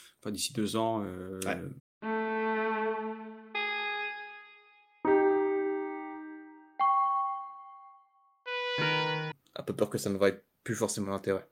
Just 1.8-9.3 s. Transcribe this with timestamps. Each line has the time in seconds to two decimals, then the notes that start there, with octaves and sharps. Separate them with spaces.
2.03 A3
3.55 G#4
5.05 D#4 G4
6.79 G5 C#6
8.48 B4
8.78 D#3 A#4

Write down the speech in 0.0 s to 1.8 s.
enfin d'ici deux ans, euh, Ouais.